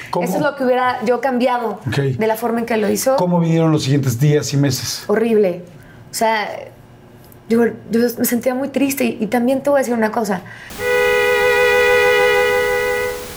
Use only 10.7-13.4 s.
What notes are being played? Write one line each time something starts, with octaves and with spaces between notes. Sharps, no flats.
G#4 B4